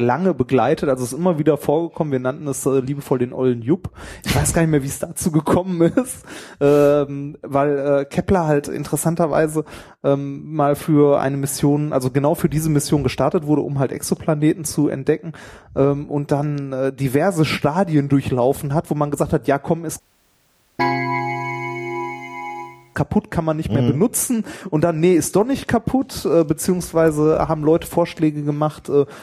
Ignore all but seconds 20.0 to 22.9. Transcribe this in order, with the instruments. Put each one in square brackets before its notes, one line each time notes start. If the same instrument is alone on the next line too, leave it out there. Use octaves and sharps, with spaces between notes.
[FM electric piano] C3 F4 G#5 B5 C7 C#7